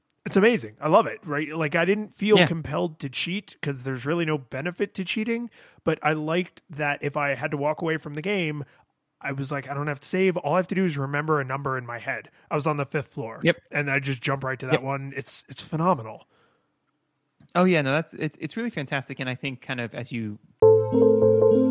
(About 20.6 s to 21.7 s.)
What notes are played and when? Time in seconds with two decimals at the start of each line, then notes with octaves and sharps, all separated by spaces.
20.62 A2 A4 C5
20.92 A3 C4 A#4
21.02 A4 C5
21.22 A2 A4 C5
21.42 A4 C5
21.51 A3 C4